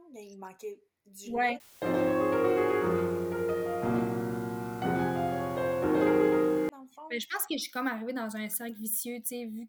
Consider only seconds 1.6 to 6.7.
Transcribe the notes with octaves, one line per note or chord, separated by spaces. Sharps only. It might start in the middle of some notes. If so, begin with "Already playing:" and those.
G#2 F3 C4 C5
C5
C#5
G#4
A#4
F#4
G#4
G#4
F#2 F3 G#3 A#4
A#4
D#5
F5
C2 A#2 F#3 A#3
F2 C3 F3 G#3 C4 F#5
G#5
F5
C#5
C5
D#2 D#3 F#3 C4 A#4
C5
G#4
A#4
G#4
A#4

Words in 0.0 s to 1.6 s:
Il manquait du ouais.